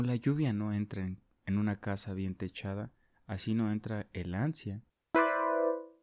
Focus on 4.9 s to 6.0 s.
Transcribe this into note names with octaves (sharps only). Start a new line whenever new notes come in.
E4 B4 C5 D5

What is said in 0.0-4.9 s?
la lluvia no entra en, una casa bien techada, así no entra el ansia